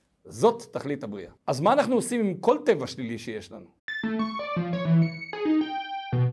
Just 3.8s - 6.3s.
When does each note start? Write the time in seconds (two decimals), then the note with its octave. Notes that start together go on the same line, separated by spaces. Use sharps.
3.88 A6
4.03 A3
4.19 C#6
4.39 D5
4.56 F3
4.73 C#5
4.85 E3
5.02 C#7
5.33 G#4
5.45 D#4
5.61 G5
6.12 B2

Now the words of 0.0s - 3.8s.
זאת תכלית הבריאה. אז מה אנחנו עושים עם כל טבע שלילי שיש לנו?